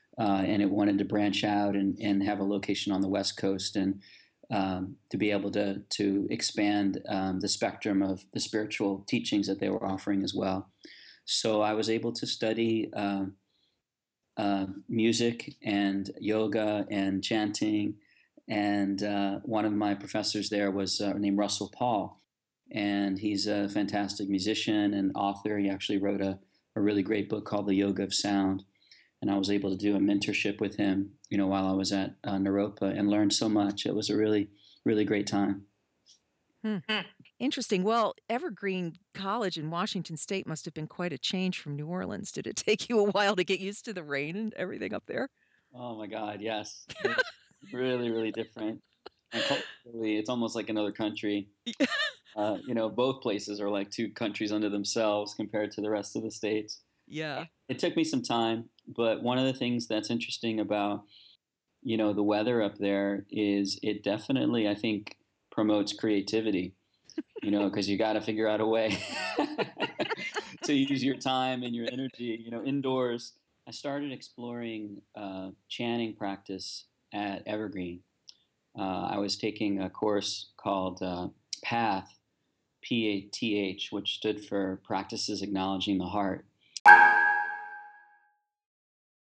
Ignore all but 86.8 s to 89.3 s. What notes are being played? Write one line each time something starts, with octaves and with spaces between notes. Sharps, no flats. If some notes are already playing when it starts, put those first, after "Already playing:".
G#5 A#5 G6 G#6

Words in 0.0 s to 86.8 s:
uh, and it wanted to branch out and, and have a location on the West Coast and um, to be able to to expand um, the spectrum of the spiritual teachings that they were offering as well. So I was able to study uh, uh, music and yoga and chanting. And uh, one of my professors there was uh, named Russell Paul, and he's a fantastic musician and author. He actually wrote a, a really great book called The Yoga of Sound. And I was able to do a mentorship with him, you know, while I was at uh, Naropa and learned so much. It was a really, really great time. Hmm. Interesting. Well, Evergreen College in Washington State must have been quite a change from New Orleans. Did it take you a while to get used to the rain and everything up there? Oh my God, yes. really, really different. And culturally, it's almost like another country. Uh, you know, both places are like two countries unto themselves compared to the rest of the states. Yeah. It took me some time, but one of the things that's interesting about, you know, the weather up there is it definitely, I think, promotes creativity you know, because you got to figure out a way to use your time and your energy, you know, indoors. I started exploring uh, chanting practice at Evergreen. Uh, I was taking a course called uh, PATH, P A T H, which stood for Practices Acknowledging the Heart.